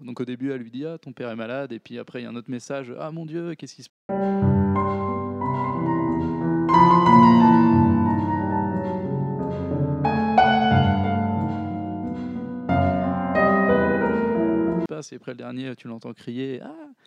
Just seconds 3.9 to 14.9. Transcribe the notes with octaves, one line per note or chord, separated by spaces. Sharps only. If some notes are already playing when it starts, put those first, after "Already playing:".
G3
G2
G3 C6
B3
C3 B5
B5
C6
E3
A#5
E2
E3
C6
F3 B5
C6
A#2 B5
A#5
E3 A5
G2
D#4 A#5
A#5
G3
A5
F#3
C#3
F2
D3
A3 G#5
A3 F#5
G2 F5
A3 F5
D#3
F#3
B3
B3
F#2 F5
C4
G3 D#5
E2 B4
B4
A3 A#4
F#3 E4
F3 E4